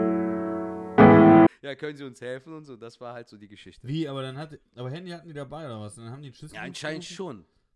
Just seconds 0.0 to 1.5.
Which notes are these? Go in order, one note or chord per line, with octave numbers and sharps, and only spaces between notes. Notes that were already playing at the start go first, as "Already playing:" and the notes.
Already playing: F#3 A3 E4
A2 E3 G#3 B3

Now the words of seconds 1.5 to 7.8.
Ja, können sie uns helfen und so. Das war halt so die Geschichte. Wie, aber dann hat, aber Handy hatten die dabei oder was? Dann haben die Schlüssel. Ja, anscheinend schon.